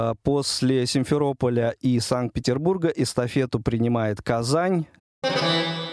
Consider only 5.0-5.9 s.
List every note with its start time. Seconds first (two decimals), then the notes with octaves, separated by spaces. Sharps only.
5.24 C4
5.30 F#3
5.36 B3
5.42 E3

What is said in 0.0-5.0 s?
после Симферополя и Санкт-Петербурга эстафету принимает Казань.